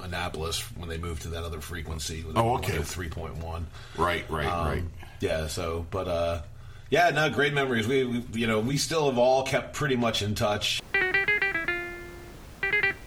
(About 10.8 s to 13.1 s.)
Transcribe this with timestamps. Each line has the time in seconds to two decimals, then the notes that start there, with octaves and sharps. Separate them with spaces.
10.94 G4
11.01 F#4
11.14 G4
11.28 G#4
11.42 G4
11.54 E4
11.68 F4
12.63 G4
12.73 G#4
12.83 G4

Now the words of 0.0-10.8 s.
Annapolis, when they moved to that other frequency. Oh, okay. Three point one. Right, right, Um, right. Yeah. So, but uh, yeah, no, great memories. We, we, you know, we still have all kept pretty much in touch.